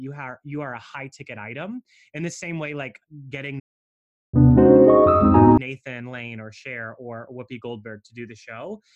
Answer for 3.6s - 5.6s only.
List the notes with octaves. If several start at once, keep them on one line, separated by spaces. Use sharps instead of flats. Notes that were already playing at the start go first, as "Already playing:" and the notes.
D#2 C3 B3 D4
G#3 C#4 D#4 F#4 C5
G#4 D#5 C#6
F2 D#6 E6
C#2 G#3 C4 D#4
G#2 B3 D#4 F#4 G#5 A#5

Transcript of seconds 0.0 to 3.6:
you are you are a high ticket item in the same way like getting